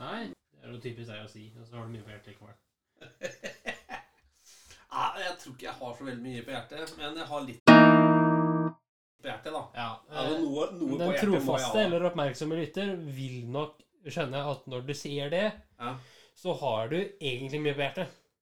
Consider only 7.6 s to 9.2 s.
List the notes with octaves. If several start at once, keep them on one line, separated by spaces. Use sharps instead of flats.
E3 A#3 D#4